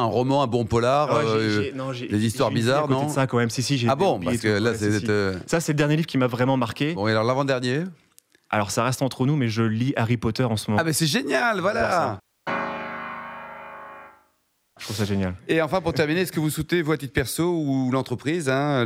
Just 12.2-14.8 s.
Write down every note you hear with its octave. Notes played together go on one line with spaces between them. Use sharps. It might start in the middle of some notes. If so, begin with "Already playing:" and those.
G#1 D#2 C3 F#3 F#6